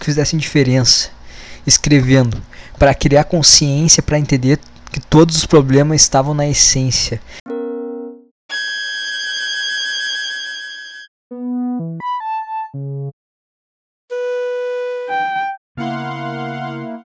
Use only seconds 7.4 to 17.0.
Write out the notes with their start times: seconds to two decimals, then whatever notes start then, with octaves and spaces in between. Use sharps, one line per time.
7.46 B3 C#4 A#4
8.50 G6 G#6
11.31 B3
11.79 E3
12.00 B5
12.20 A5
12.74 C#3
14.12 B4
15.10 G5
15.77 C#3 A#3 B3 E4 F5 F#5 C6